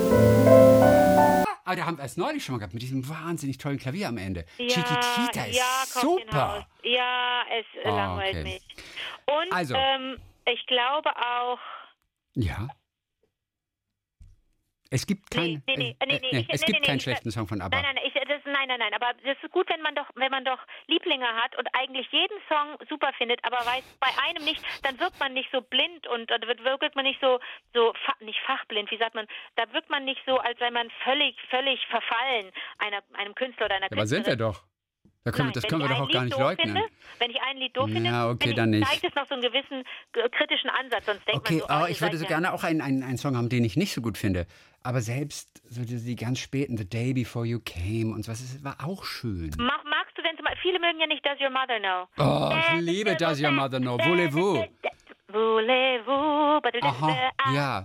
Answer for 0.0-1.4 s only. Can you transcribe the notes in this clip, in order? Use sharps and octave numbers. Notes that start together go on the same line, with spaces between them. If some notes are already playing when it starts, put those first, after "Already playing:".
Already playing: F#3 A3 C4 A4 C5
A2 B4 D5
C4
C5 E5
F#3
D4 D5 F#5
F#3
F#5 A5
B3